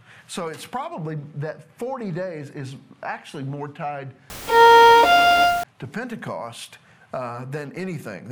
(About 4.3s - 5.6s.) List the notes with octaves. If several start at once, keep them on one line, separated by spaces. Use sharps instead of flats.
A#4
F5